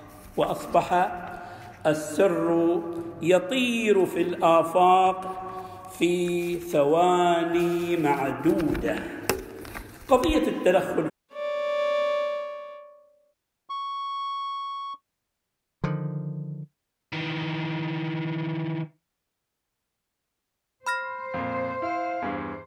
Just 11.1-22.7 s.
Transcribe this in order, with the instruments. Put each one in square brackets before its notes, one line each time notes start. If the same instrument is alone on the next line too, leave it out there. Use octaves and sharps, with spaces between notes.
[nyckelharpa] C#5 D5
[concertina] C#6
[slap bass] D3 D#3 F3
[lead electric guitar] D#3 E3
[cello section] C5 [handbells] B5 F6 A#6
[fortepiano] F2 A#2
[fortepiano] E4 [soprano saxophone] F5
[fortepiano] E2 G2